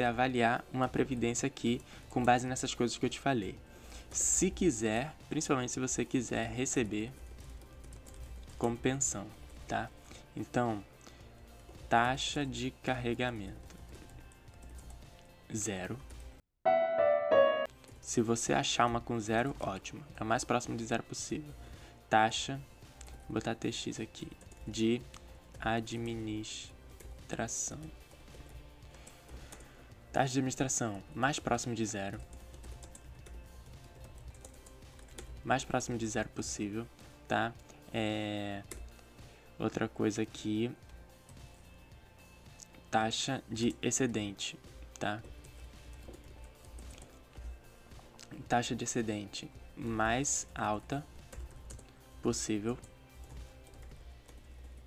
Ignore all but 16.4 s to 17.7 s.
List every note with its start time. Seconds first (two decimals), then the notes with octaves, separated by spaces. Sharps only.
16.65 E5 F#5
16.98 D5 E5
17.31 C#5 D#5